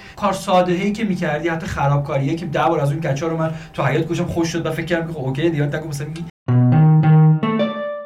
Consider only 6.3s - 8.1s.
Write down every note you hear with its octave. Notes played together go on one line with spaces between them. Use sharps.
B2
D#3
D#3
A3
D5